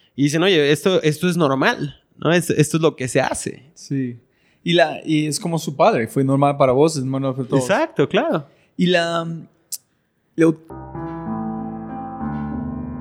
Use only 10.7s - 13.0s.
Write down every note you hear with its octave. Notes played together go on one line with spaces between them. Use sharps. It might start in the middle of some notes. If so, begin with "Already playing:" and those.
Already playing: C2 C4
E3
A2
C4
C4
D2
E1